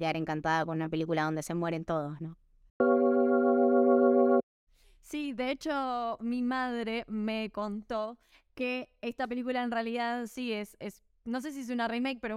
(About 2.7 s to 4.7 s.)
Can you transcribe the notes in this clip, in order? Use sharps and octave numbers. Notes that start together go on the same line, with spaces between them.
B3 G4 C#5 F5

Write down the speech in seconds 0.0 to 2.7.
quedar encantada con una película donde se mueren todos, ¿no?